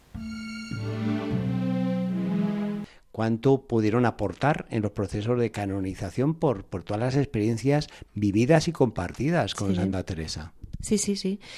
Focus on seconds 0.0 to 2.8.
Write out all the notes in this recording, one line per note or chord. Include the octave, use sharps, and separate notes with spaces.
A3 F6 C#7
A2 G3 A3 D4
B2 F#3 C4
E3 G#3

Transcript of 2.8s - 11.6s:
cuánto pudieron aportar en los procesos de canonización por, por todas las experiencias vividas y compartidas con Santa Teresa. Sí, sí, sí.